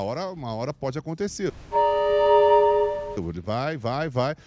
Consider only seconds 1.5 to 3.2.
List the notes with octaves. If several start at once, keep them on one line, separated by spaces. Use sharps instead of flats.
G#4 D5 A#5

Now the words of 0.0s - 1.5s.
hora, uma hora pode acontecer.